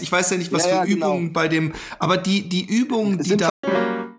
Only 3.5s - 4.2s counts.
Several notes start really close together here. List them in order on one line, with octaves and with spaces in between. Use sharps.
C#4 G3 F#3 A#3